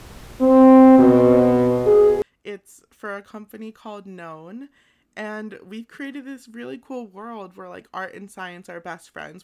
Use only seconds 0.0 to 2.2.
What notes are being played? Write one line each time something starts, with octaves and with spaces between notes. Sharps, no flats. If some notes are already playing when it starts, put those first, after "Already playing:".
C4
B2
G#4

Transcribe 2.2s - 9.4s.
It's for a company called Known. And we've created this really cool world where like art and science are best friends.